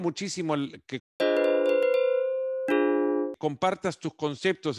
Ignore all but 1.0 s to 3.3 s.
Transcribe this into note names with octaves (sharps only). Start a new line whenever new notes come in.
D4 F4 G#4 C5 D#5
B4
C5
C5
B4
B4
C5
D4 F4 G#4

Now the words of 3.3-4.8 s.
compartas tus conceptos